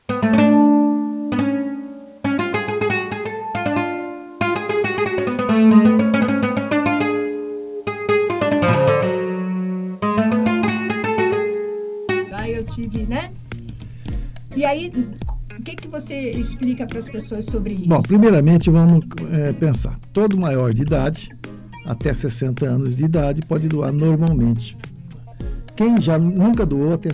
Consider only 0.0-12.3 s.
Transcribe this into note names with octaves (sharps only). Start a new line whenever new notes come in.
B3
A3
C#4
D4
B3
C#4
C#4
F4
G#4
G#4
G#4
F#4
G#4
A4
F4
D4
F4
F4
G#4
G#4
F#4
G#4
F#4
C#4
B3
B3
A3
G#3
B3
C#4
C#4
B3
C#4
B3
C#4
D4
F4
G#4
G#4
G#4
F4
D4
D4
F3
B2
C#3
D3
F#3
G#3
A3
B3
F4
G#4
F#4
G#4
A4
F#4
G#4
F#4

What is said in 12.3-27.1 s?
ah, eu tive, né? E aí, o que, que você explica para as pessoas sobre isso? Bom, primeiramente vamos é, pensar. Todo maior de idade, até 60 anos de idade, pode doar normalmente. Quem já nunca doou até